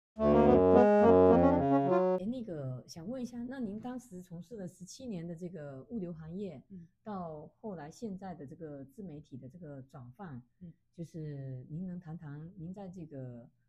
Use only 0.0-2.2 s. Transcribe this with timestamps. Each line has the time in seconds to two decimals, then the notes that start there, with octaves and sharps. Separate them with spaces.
0.18 D2 A3
0.32 A#3
0.45 F#2 B3
0.73 G#3 B3
1.01 F#2 A#3
1.28 F2 A#3
1.41 C#4
1.50 D4
1.56 C#3
1.70 C#4
1.84 F#3
1.91 F4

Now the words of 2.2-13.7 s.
哎，那个想问一下，那您当时从事了十七年的这个物流行业，嗯，到后来现在的这个自媒体的这个转换，嗯，就是您能谈谈您在这个